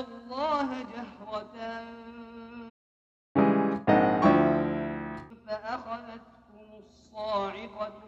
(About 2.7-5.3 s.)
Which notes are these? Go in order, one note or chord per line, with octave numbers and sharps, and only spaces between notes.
C#3 E3 G3 G#3
A#1 G#2 A#3 C4 D#5 F#5
D2 F3 E4 G5 C#6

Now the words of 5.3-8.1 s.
فأخذتكم الصاعقة